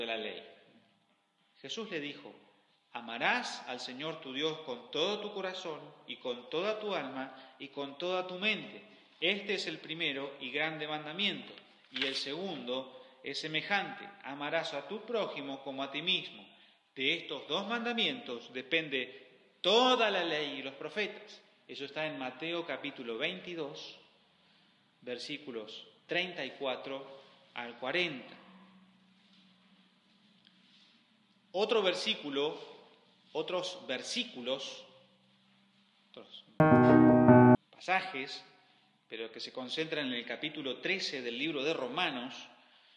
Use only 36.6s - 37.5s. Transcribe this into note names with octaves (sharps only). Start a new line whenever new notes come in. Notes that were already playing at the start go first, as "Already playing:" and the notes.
Already playing: D#3
B2
D#4
D#4
B2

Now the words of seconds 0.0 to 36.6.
de la ley? Jesús le dijo, Amarás al Señor tu Dios con todo tu corazón y con toda tu alma y con toda tu mente. Este es el primero y grande mandamiento. Y el segundo es semejante, amarás a tu prójimo como a ti mismo. De estos dos mandamientos depende toda la ley y los profetas. Eso está en Mateo capítulo 22, versículos 34 al 40. Otro versículo, otros versículos, otros